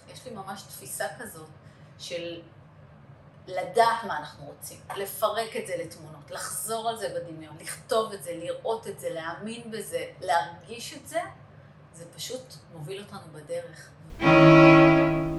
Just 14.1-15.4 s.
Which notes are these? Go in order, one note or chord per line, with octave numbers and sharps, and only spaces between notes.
D#3 C#4 E4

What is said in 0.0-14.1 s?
יש לי ממש תפיסה כזאת של לדעת מה אנחנו רוצים, לפרק את זה לתמונות, לחזור על זה בדמיון, לכתוב את זה, לראות את זה, להאמין בזה, להרגיש את זה, זה פשוט מוביל אותנו בדרך.